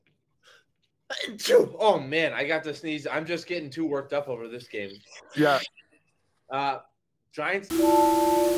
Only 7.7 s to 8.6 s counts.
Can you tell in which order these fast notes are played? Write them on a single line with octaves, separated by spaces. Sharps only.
E4 F4 D5 A5